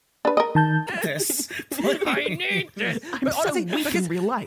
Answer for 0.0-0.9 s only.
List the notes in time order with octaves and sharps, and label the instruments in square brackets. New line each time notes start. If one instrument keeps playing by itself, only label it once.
[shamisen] D4 B4
A#4 D#5
[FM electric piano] D#3 A5 G6